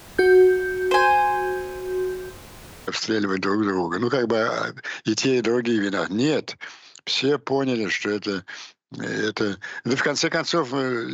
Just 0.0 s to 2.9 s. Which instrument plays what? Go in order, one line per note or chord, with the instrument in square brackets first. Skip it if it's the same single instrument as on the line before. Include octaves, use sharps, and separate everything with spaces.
[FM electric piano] F#4 G6
[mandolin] C5 G#5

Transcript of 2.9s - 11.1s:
обстреливать друг друга. Ну, как бы а, и те, и другие вина. Нет все поняли, что это Это, это в конце концов э,